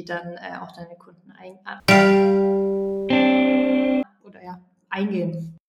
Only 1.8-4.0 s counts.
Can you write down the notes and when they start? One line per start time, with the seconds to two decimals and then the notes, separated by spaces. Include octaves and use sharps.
1.88 G3 F5
3.10 C4 D4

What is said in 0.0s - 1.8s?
dann äh, auch deine Kunden ein,